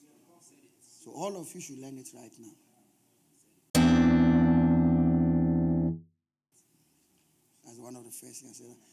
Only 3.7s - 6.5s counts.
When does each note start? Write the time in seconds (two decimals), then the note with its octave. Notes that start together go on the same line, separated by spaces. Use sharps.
3.75 E2 C4 D4